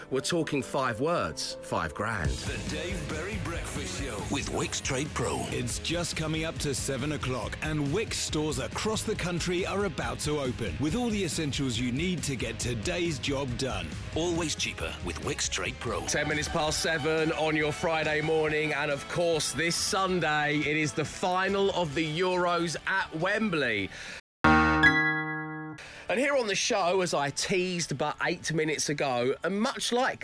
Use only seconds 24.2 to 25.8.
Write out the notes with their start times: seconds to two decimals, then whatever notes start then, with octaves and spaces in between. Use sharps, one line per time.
24.44 D#2 D#3
24.83 G#6 B6